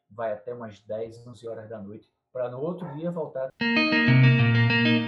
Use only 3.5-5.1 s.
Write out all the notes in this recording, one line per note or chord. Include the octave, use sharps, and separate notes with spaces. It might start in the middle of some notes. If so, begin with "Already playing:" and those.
A#3
D#4
A#3
C3
A#3
A#2
A#3
A#3
D#4